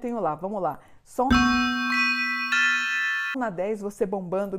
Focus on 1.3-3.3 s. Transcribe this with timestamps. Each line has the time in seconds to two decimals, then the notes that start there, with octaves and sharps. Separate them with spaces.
1.31 B3 C#6 E6 G6
1.90 C#6 B6 D#7
2.52 F6 A6 E7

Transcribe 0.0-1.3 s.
tenho lá, vamos lá. Sol